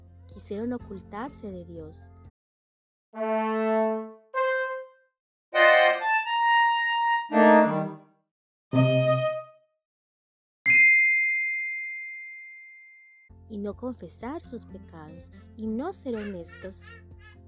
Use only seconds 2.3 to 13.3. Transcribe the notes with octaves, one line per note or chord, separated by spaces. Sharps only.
A3
C5
F4 C5 D5 D#5 F#5 G5
A5
A#5
A3 A#3 D4 D#4
D#3 G3
C3 D#5
C7 D#7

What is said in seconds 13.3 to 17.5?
y no confesar sus pecados y no ser honestos,